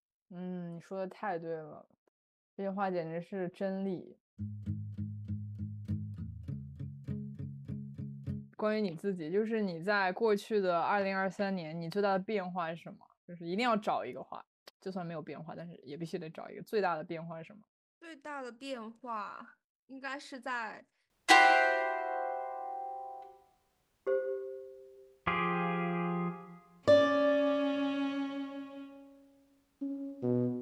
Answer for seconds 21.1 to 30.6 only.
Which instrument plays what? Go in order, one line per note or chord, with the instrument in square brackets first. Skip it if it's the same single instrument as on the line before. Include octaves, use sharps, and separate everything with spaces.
[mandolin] E4 F#4 G4 C5
[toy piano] G4 C5
[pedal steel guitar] F3 F4 G4 G#4
[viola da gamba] C#4 [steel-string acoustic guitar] D5
[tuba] C#4
B2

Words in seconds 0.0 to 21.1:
嗯，你说的太对了。这句话简直是真理。关于你自己，就是你在过去的二零二三年，你最大的变化是什么？就是一定要找一个话，就算没有变化，但是也必须得找一个最大的变化是什么？最大的变化应该是在